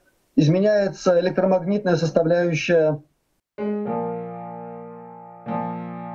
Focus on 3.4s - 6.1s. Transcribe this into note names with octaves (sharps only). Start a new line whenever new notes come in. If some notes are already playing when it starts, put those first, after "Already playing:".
G#3
A#2 F3 A#3
A#2 F3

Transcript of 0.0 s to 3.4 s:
изменяется электромагнитная составляющая